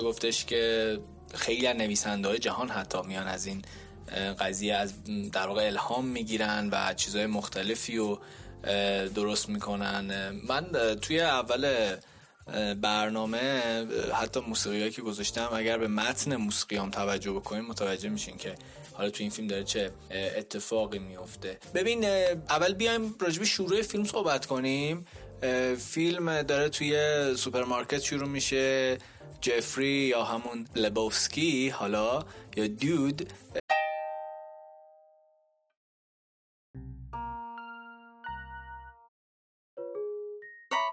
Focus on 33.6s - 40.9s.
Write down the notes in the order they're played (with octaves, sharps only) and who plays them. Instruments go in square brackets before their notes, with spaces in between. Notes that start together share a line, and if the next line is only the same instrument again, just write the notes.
[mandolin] D#5 G5 A5
[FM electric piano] B1 C3
[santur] A#3
[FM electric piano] F6
C2 A#5 F#6
[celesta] F4 B4 C#5
G#4
A#6
[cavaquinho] C#5 A#5 B5 [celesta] E5 D6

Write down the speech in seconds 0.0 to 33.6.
گفتش که خیلی نویسنده های جهان حتی میان از این قضیه از در واقع الهام می‌گیرن و چیزهای مختلفی رو درست می‌کنن. من توی اول برنامه حتی موسیقی که گذاشتم اگر به متن موسیقی هم توجه بکنیم متوجه میشین که حالا تو این فیلم داره چه اتفاقی میفته ببین اول بیایم راجبی شروع فیلم صحبت کنیم. فیلم داره توی سوپرمارکت شروع میشه. جفری یا همون لبوفسکی حالا یا Dude